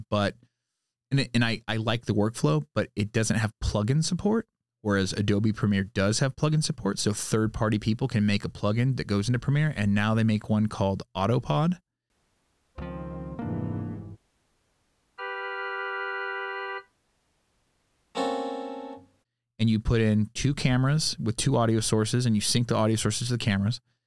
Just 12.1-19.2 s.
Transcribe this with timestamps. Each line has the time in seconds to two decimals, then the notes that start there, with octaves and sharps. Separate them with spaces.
12.78 C#2 D#3 F3 C4
13.39 F1 G#2 E3 A#3 D4
15.18 G4 B4 F6
18.15 A3 A#3 C4 C#4 F#4 A4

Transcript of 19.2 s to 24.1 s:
and you put in two cameras with two audio sources, and you sync the audio sources to the cameras.